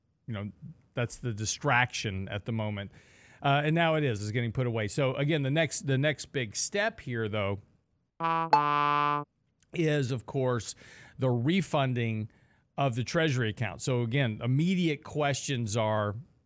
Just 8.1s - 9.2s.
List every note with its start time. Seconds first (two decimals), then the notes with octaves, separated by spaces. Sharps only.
8.20 E3
8.53 D3 A5